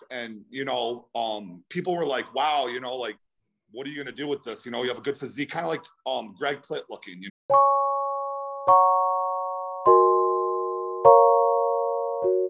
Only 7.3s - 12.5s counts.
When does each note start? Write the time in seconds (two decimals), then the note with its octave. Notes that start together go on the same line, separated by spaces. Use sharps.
7.50 C#5 G#5 C#6
8.67 C#5 F#5 A#5 C#6
9.86 F#4 A#4 D#5 G#5 C6
11.05 A#4 C#5 F5 A#5 C#6
12.22 F#4 A#4 C#5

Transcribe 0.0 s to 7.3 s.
And, you know, um, people were like, wow, you know, like, what are you going to do with this? You know, you have a good physique, kind of like um, Greg Plitt looking, you